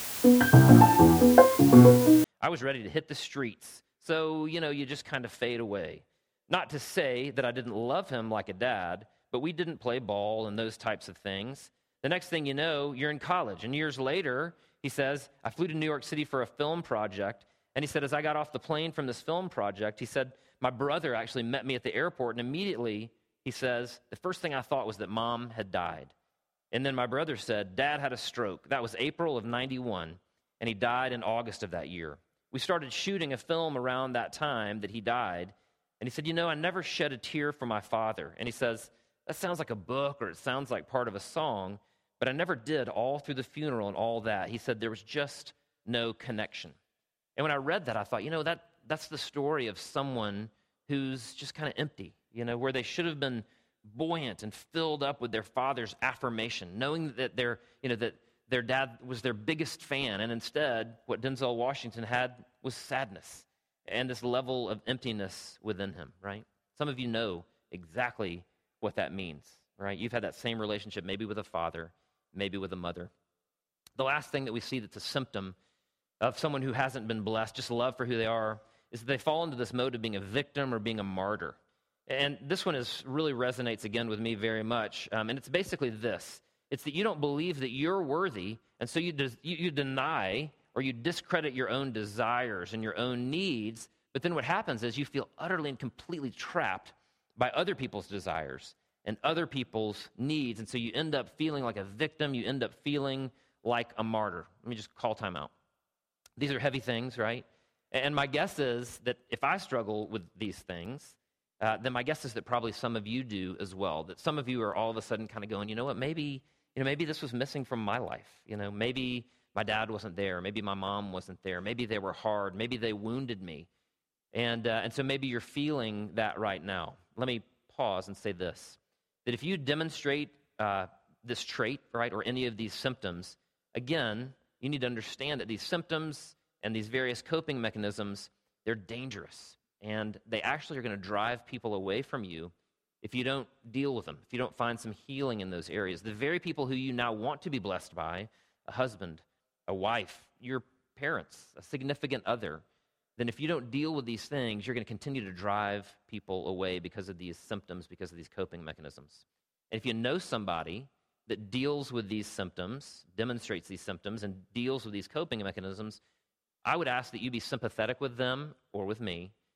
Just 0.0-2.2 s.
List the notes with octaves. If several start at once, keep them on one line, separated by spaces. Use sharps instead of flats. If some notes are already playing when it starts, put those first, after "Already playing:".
B3
G6
C2
A#1
A5
E2
B3
C5
C#2
B2
B4
D#4